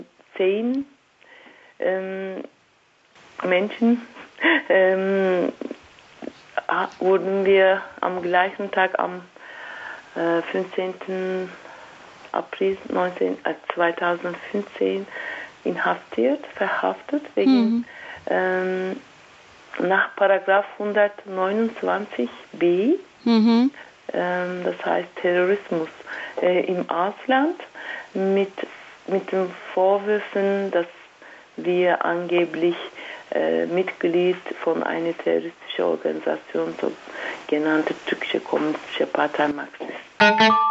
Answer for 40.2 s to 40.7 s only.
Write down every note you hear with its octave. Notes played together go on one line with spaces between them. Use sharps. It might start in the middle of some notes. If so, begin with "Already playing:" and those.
G#3 A5
A3
D6